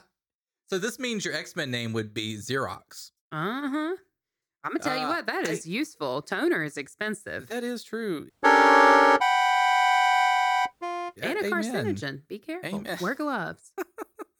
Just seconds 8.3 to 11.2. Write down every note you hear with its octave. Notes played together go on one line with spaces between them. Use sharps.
C#4 D4 G4 A4 A#4 C#5
F#5 G5 B5
F4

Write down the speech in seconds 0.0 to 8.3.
So this means your X Men name would be Xerox. Uh huh. I'm gonna tell you Uh, what, that is useful. Toner is expensive That is true.